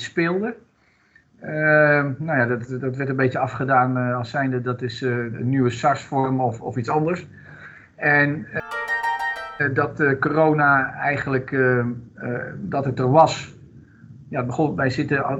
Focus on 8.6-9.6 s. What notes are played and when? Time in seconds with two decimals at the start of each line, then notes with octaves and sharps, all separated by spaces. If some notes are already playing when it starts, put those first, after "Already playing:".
Already playing: A#3 A4
8.71 A#4 D5
8.88 G5 A#5
9.03 G5 A#5
9.19 G5 A#5
9.36 E5 G5